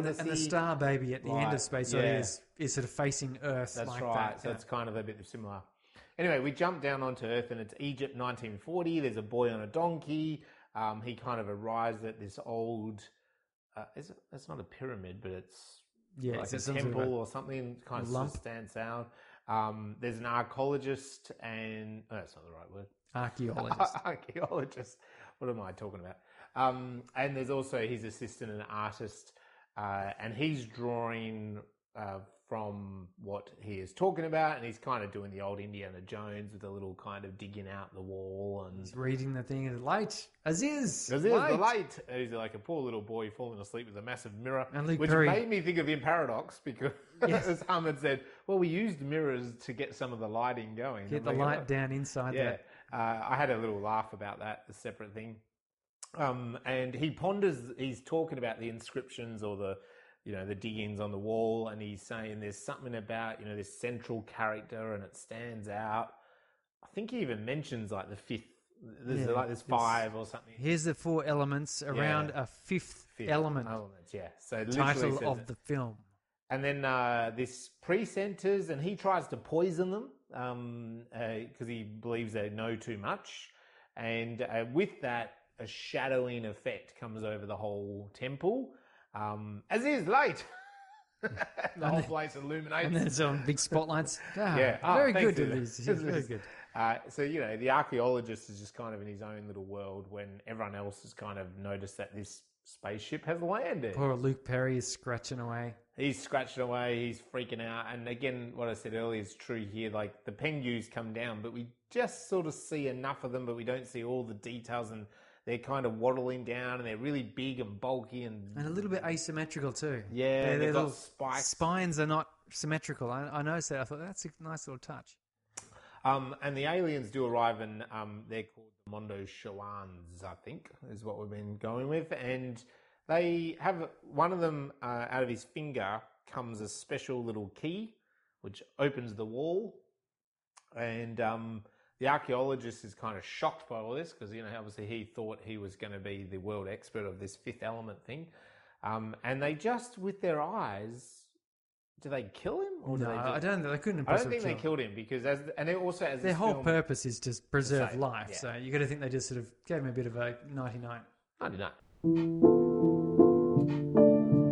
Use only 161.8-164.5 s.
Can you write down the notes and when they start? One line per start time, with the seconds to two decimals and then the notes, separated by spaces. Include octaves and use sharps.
162.04 E3
162.42 B3 F4 A4
162.80 E3
163.18 B3 F4 A4
163.56 D3
163.95 A3 D4 A4 D5
164.32 D3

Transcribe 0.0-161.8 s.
And the, Odyssey. and the star baby at the end of Space yeah. Odyssey is, is sort of facing Earth That's like right. that. so yeah. it's kind of a bit similar. Anyway, we jump down onto Earth and it's Egypt 1940. There's a boy on a donkey. Um, he kind of arrives at this old. Uh, is it, it's not a pyramid, but it's Yeah, like it's a of temple or something. Kind of lump. stands out. Um, there's an archaeologist and oh, that's not the right word. archaeologist. archaeologist. What am I talking about? Um, and there's also his assistant, an artist, uh, and he's drawing uh, from what he is talking about, and he's kind of doing the old Indiana Jones with a little kind of digging out the wall and. He's reading the thing and light. Aziz, Because there's the light. And He's like a poor little boy falling asleep with a massive mirror, And Luke which Perry- made me think of In Paradox because, Yes. as Ahmed said, well, we used mirrors to get some of the lighting going. Get the light look- down inside yeah, there. uh, I had a little laugh about that, the separate thing. Um, and he ponders, he's talking about the inscriptions or the, you know, the diggings on the wall, and he's saying there's something about, you know, this central character and it stands out. I think he even mentions like the fifth, there's Yeah, like there's five or something. Here's the four elements around Yeah. a fifth, Fifth element Elements, yeah. So title of it. the film. And then uh, this priest enters and he tries to poison them because he believes they know too much. And uh, with that, a shadowing effect comes over the whole temple, um, as is light. the whole place illuminates. And then some big spotlights. Ah, Yeah. Ah, very good. Liz. He's very good. Uh, so you know, the archaeologist is just kind of in his own little world when everyone else has kind of noticed that this spaceship has landed. Poor Luke Perry is scratching away. He's scratching away, he's freaking out. And again, what I said earlier is true here. Like the pengus come down, but we just sort of see enough of them, but we don't see all the details. And they're kind of waddling down and they're really big and bulky and And a little bit asymmetrical too. Yeah, Their- they've got spikes. Spines are not symmetrical. I, I noticed that. I thought that's a nice little touch. Um, and the aliens do arrive, and um, they're called the Mondoshawans, I think, is what we've been going with. And they have one of them uh, out of his finger comes a special little key, which opens the wall. And um, the archaeologist is kind of shocked by all this because, you know, obviously he thought he was going to be the world expert of this fifth element thing. Um, and they just, with their eyes, do they kill him? Or do No, they I don't. They couldn't. I don't think they killed him because as and it also as Their whole purpose is to preserve Save, life. yeah. So you got to think they just sort of gave him a bit of a ninety-nine. I don't know.